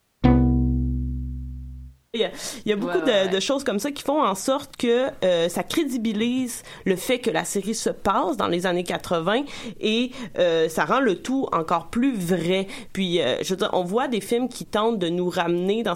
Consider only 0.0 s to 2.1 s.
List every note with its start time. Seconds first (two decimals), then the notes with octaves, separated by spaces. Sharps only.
0.24 C2 B3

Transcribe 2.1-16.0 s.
Il y a, il y a beaucoup Ouais, ouais, de, de choses comme ça qui font en sorte que euh, ça crédibilise le fait que la série se passe dans les années 80 et euh, ça rend le tout encore plus vrai. Puis, euh, je veux dire, on voit des films qui tentent de nous ramener dans